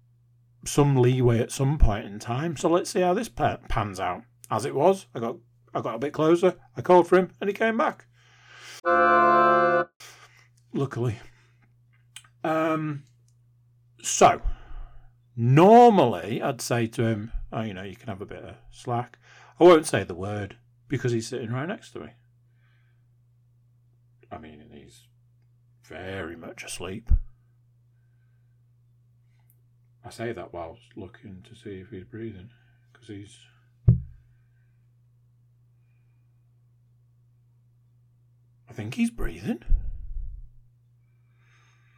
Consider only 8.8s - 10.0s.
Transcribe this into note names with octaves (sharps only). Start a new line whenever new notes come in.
D2 F4 C5 D6 E6 F#6